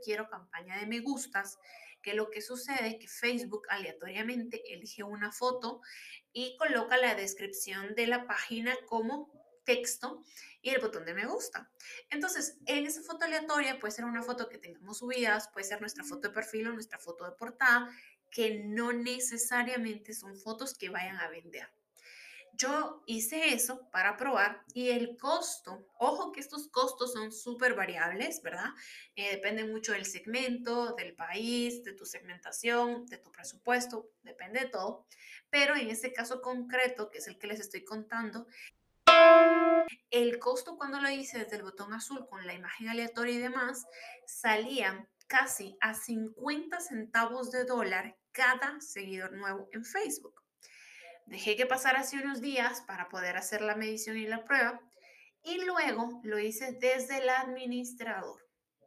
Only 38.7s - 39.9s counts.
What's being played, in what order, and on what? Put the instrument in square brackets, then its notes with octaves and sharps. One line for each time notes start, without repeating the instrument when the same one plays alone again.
[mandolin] E4 F4